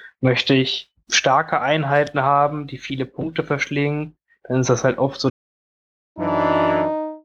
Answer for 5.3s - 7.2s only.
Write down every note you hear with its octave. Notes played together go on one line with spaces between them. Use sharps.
F#2 E3 D4 D#4